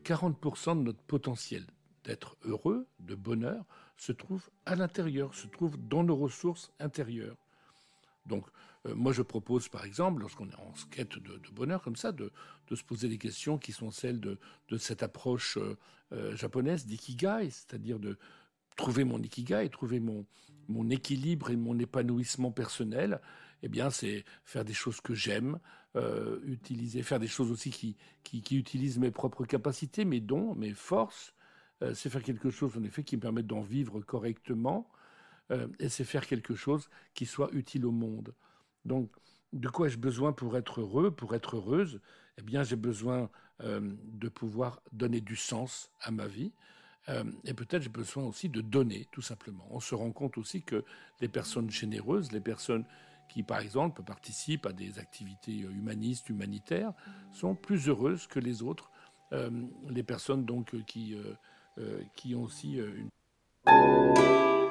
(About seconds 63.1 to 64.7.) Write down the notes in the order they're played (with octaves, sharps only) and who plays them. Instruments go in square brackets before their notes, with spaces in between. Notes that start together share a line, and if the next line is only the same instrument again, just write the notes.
[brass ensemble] C#2 B2 B4 [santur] G#5 A5
[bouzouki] E4 G4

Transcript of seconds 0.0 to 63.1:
40% de notre potentiel d'être heureux, de bonheur, se trouve à l'intérieur, se trouve dans nos ressources intérieures. Donc, euh, moi, je propose, par exemple, lorsqu'on est en quête de, bonheur comme ça, de, se poser des questions qui sont celles de, cette approche euh, euh, japonaise d'ikigai, c'est-à-dire de trouver mon ikigai, trouver mon, mon équilibre et mon épanouissement personnel, eh bien, c'est faire des choses que j'aime, euh, utiliser, faire des choses aussi qui, qui, qui, utilisent mes propres capacités, mes dons, mes forces. Euh, c'est faire quelque chose, en effet, qui me permette d'en vivre correctement. Euh, et c'est faire quelque chose qui soit utile au monde. Donc, de quoi ai-je besoin pour être heureux, pour être heureuse? Eh bien, j'ai besoin euh, de pouvoir donner du sens à ma vie. Euh, et peut-être j'ai besoin aussi de donner, tout simplement. On se rend compte aussi que les personnes généreuses, les personnes qui, par exemple, participent à des activités euh, humanistes, humanitaires, sont plus heureuses que les autres. Euh, les personnes donc qui qui ont aussi une